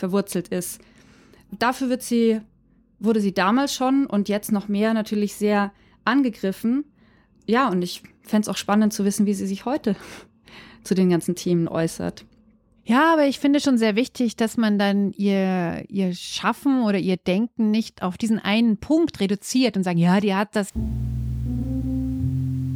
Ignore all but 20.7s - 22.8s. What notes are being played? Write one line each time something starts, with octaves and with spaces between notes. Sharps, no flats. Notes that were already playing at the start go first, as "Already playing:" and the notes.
C2 B2 A3
B3
B3
C4
C4
F2 C3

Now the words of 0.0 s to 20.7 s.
verwurzelt ist. Dafür wird sie, wurde sie damals schon und jetzt noch mehr natürlich sehr angegriffen. Ja, und ich fände es auch spannend zu wissen, wie sie sich heute zu den ganzen Themen äußert. Ja, aber ich finde schon sehr wichtig, dass man dann ihr, ihr Schaffen oder ihr Denken nicht auf diesen einen Punkt reduziert und sagen, ja, die hat das